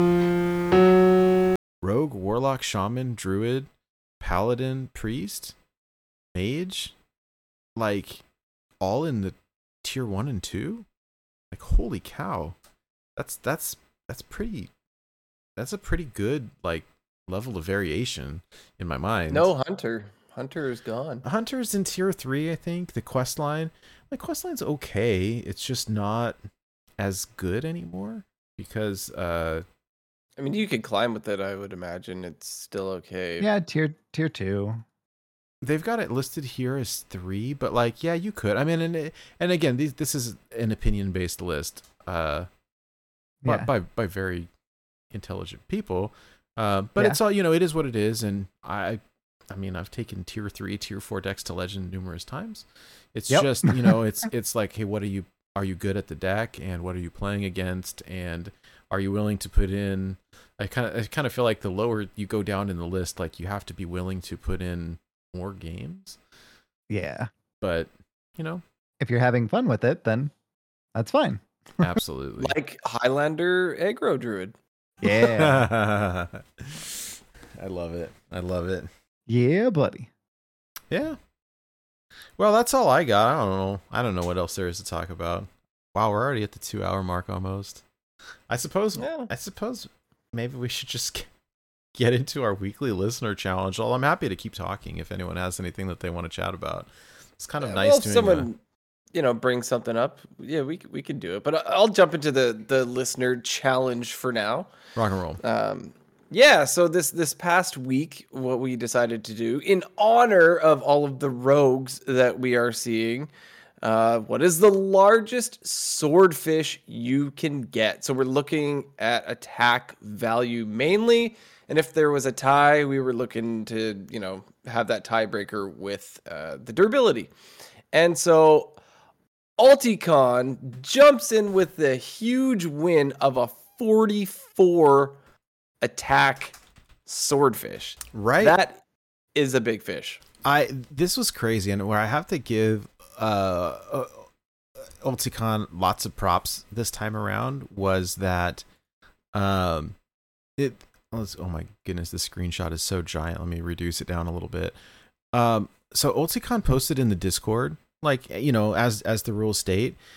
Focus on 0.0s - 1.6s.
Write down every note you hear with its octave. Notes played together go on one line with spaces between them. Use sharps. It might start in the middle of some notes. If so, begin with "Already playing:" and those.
Already playing: F3
F#3